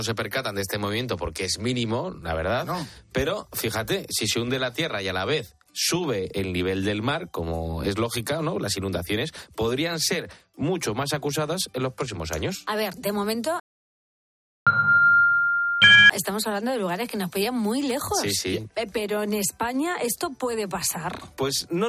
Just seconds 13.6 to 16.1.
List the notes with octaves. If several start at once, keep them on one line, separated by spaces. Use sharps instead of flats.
F6
G#6 D7 G7